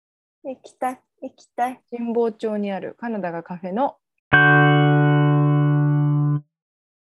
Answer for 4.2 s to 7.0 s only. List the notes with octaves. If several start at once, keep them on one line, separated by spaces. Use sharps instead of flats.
D3 F#4 G6